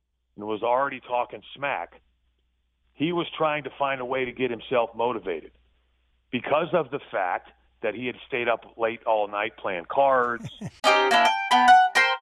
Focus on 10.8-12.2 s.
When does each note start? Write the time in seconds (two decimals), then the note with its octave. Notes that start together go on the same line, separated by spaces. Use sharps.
10.84 C#4 D#4 G4 C5
11.11 A#3 C#4 D4 E4
11.25 G5
11.51 B3 G5 B5
11.68 F#5
11.95 A#4 C5 G5 C6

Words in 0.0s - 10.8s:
and was already talking smack, he was trying to find a way to get himself motivated because of the fact that he had stayed up late all night playing cards.